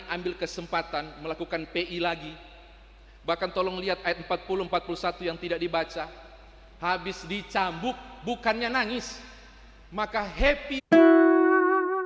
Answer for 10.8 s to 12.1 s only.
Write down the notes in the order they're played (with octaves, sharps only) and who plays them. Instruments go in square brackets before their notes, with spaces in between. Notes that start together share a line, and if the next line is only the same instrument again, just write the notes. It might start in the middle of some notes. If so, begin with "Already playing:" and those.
[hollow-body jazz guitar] E4 [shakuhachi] F#4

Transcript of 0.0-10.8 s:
ambil kesempatan melakukan PI lagi. Bahkan tolong lihat ayat 40 41 yang tidak dibaca. Habis dicambuk bukannya nangis. Maka happy